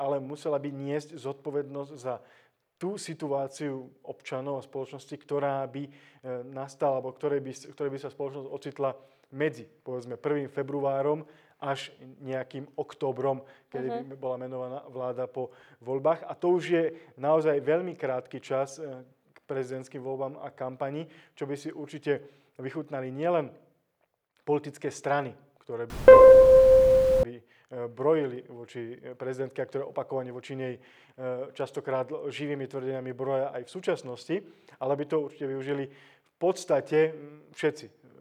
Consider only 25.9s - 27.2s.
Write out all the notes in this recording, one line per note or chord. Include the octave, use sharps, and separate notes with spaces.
C5